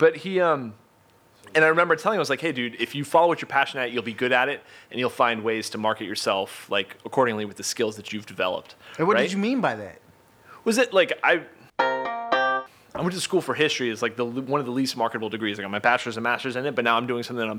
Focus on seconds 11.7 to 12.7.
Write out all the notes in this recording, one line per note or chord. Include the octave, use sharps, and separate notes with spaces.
C3 A#4
A#3
C3 G4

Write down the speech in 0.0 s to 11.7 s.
But he, um, and I remember telling him, I was like, hey, dude, if you follow what you're passionate at, you'll be good at it, and you'll find ways to market yourself like accordingly with the skills that you've developed. And what right? did you mean by that? Was it like I?